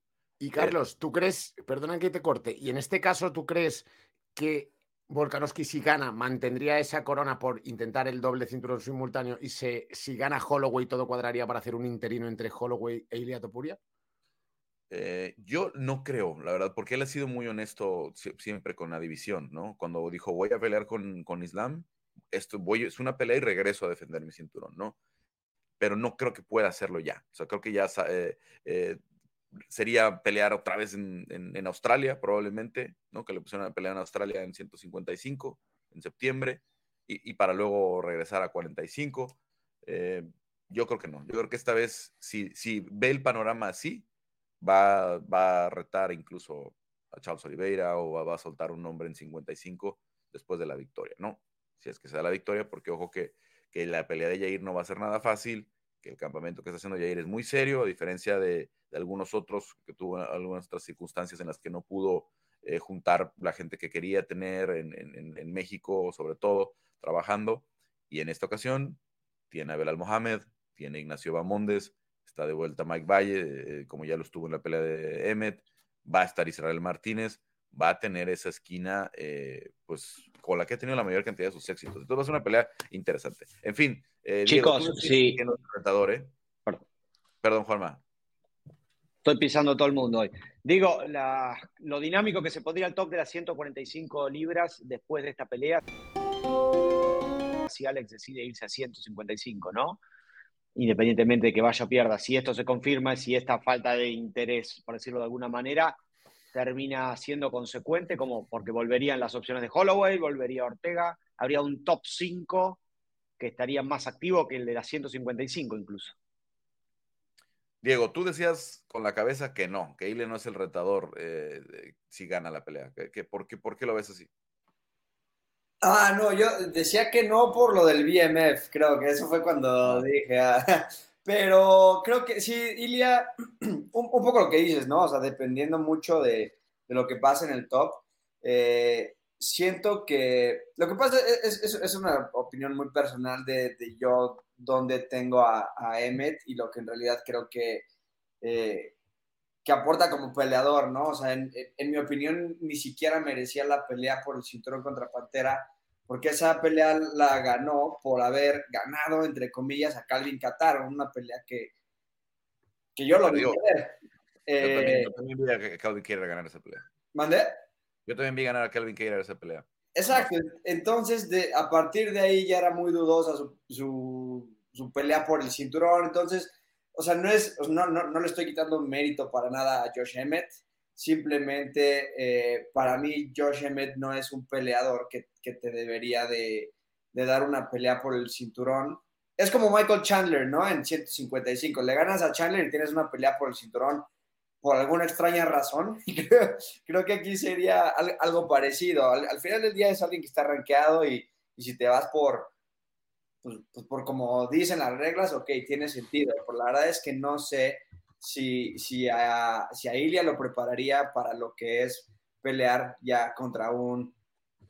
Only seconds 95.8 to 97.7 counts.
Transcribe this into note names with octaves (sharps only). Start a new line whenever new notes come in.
D6
G4
C6
C4
F4
C5
C#5
C#4
G#5
D#4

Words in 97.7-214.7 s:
si Alex decide irse a 155, ¿no? Independientemente de que vaya o pierda. Si esto se confirma, si esta falta de interés, por decirlo de alguna manera, termina siendo consecuente, como porque volverían las opciones de Holloway, volvería Ortega, habría un top 5 que estaría más activo que el de las 155 incluso. Diego, tú decías con la cabeza que no, que Ile no es el retador eh, si gana la pelea. ¿Qué, por, qué, ¿Por qué lo ves así? Ah, no, yo decía que no por lo del BMF, creo que eso fue cuando dije. Ah, pero creo que sí, Ilia, un, poco lo que dices, ¿no? O sea, dependiendo mucho de, de, lo que pasa en el top. Eh, siento que lo que pasa es, es, una opinión muy personal de, de yo donde tengo a, a, Emmet y lo que en realidad creo que, eh, que aporta como peleador, ¿no? O sea, en, en, mi opinión ni siquiera merecía la pelea por el cinturón contra Pantera, porque esa pelea la ganó por haber ganado, entre comillas, a Calvin Qatar, una pelea que, que yo lo vi ver. Eh, yo, también, vi a Calvin quiere ganar esa pelea. ¿Mandé? Yo también vi ganar a Calvin Keira esa pelea. Exacto, entonces de, a partir de ahí ya era muy dudosa su, su, pelea por el cinturón, entonces, o sea, no, es, no, no, no, le estoy quitando mérito para nada a Josh Emmett, simplemente eh, para mí Josh Emmett no es un peleador que, que te debería de, de, dar una pelea por el cinturón. Es como Michael Chandler, ¿no? En 155, le ganas a Chandler y tienes una pelea por el cinturón por alguna extraña razón. creo, que aquí sería algo parecido. Al, final del día es alguien que está rankeado y, si te vas por, pues, pues, por como dicen las reglas, ok, tiene sentido. Pero la verdad es que no sé si, si, a, si a Ilia lo prepararía para lo que es pelear ya contra un